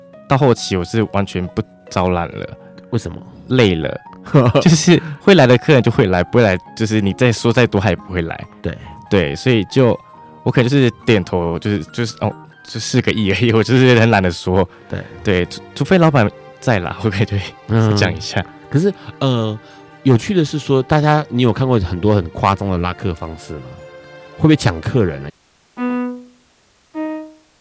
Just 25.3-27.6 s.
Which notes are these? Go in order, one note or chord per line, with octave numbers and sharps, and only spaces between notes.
B3
D#4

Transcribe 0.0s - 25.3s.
到后期我是完全不招揽了。为什么？累了，就是会来的客人就会来，不会来就是你再说再多他也不会来。对对，所以就我可能就是点头，就是就是哦，就四个亿而已。我就是很懒得说。对对，除除非老板在啦，会不会对？嗯，讲一下。可是呃。有趣的是说，大家你有看过很多很夸张的拉客方式吗？会不会抢客人呢？